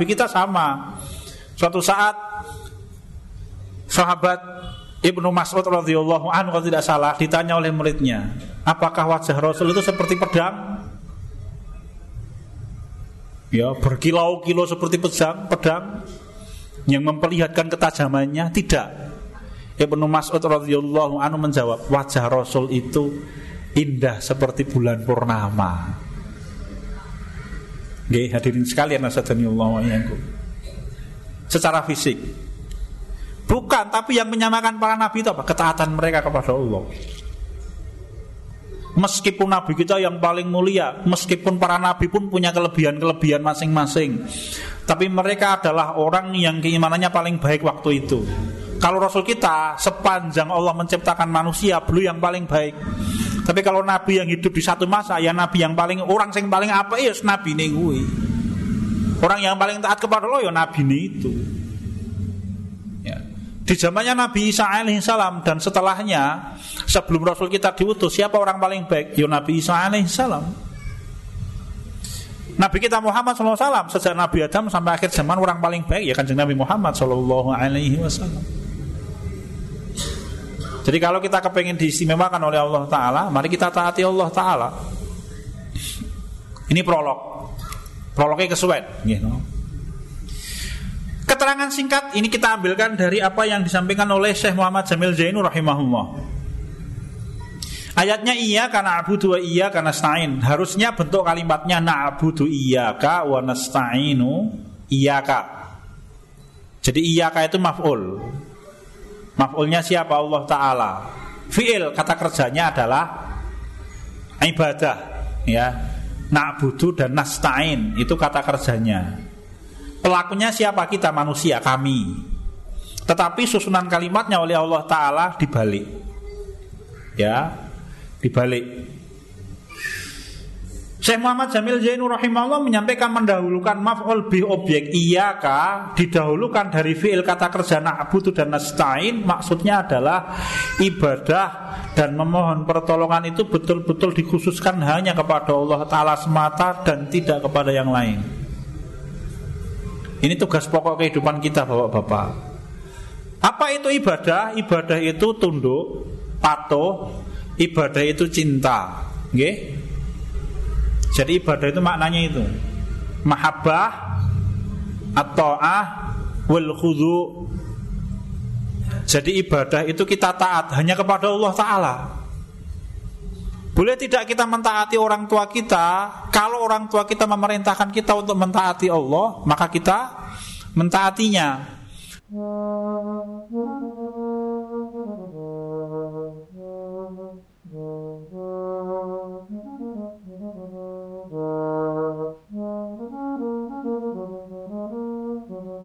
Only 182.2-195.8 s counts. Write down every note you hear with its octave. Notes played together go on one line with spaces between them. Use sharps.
G#3
A#3
C#4
A#3
A#3
A#3
A#3
G#3
F#3
D#3
F#3
F#3
D#3
F#3
G#3
C#4
A#3
G#3
F#3
G#3
F#3
F#3
D#3
G#3
A#3
C#4
A#3
C#4
A#3
A#3
F#3
F#3
F#3
G#3
A#3
F#3
F#3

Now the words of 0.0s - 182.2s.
kita sama. Suatu saat sahabat Ibnu Mas'ud radhiyallahu anhu kalau tidak salah ditanya oleh muridnya, apakah wajah Rasul itu seperti pedang? ya berkilau-kilau seperti pedang pedang yang memperlihatkan ketajamannya? Tidak. Ibnu Mas'ud radhiyallahu anhu menjawab wajah Rasul itu indah seperti bulan purnama. Oke, hadirin sekalian Allah secara fisik. Bukan tapi yang menyamakan para nabi itu apa? Ketaatan mereka kepada Allah Meskipun nabi kita yang paling mulia, meskipun para nabi pun punya kelebihan-kelebihan masing-masing. Tapi mereka adalah orang yang keimanannya paling baik waktu itu. Kalau Rasul kita sepanjang Allah menciptakan manusia, beliau yang paling baik. Tapi kalau nabi yang hidup di satu masa, ya nabi yang paling orang yang paling apa ya nabi gue. Orang yang paling taat kepada Allah ya nabi ini itu. Di zamannya Nabi Isa alaihissalam dan setelahnya sebelum Rasul kita diutus, siapa orang paling baik? Ya Nabi Isa alaihissalam. Nabi kita Muhammad SAW sejak Nabi Adam sampai akhir zaman orang paling baik ya kanjeng Nabi Muhammad SAW. Jadi kalau kita kepengen diistimewakan oleh Allah Taala, mari kita taati Allah Taala. Ini prolog, prolognya kesuwen. Gitu. Keterangan singkat ini kita ambilkan dari apa yang disampaikan oleh Syekh Muhammad Jamil Zainur rahimahullah. Ayatnya iya karena abudu wa iya karena stain. Harusnya bentuk kalimatnya na'budu iyyaka wa nasta'inu iyyaka. Jadi iyyaka itu maf'ul. Maf'ulnya siapa Allah Ta'ala Fi'il kata kerjanya adalah Ibadah ya Na'budu dan nasta'in Itu kata kerjanya Pelakunya siapa? Kita manusia kami. Tetapi susunan kalimatnya oleh Allah Ta'ala dibalik. Ya Dibalik. Syekh Muhammad Jamil Zainur rahimahullah menyampaikan mendahulukan maf'ul bi objek. Iyaka didahulukan dari fi'il kata kerja na'budu dan nasta'in. Maksudnya adalah ibadah dan memohon pertolongan itu betul-betul dikhususkan hanya kepada Allah taala semata dan tidak kepada yang lain. Ini tugas pokok kehidupan kita Bapak-bapak. Apa itu ibadah? Ibadah itu tunduk, patuh, ibadah itu cinta. Nggih? Jadi ibadah itu maknanya itu Mahabbah At-ta'ah Wal khudu Jadi ibadah itu kita taat Hanya kepada Allah Ta'ala boleh tidak kita mentaati orang tua kita? Kalau orang tua kita memerintahkan kita untuk mentaati Allah Maka kita mentaatinya.